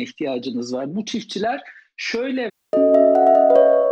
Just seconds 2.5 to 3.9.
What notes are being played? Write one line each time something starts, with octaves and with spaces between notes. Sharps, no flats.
C#4 F#4 A4 D#5
E5
F#5
E5
D#5
B4
C#5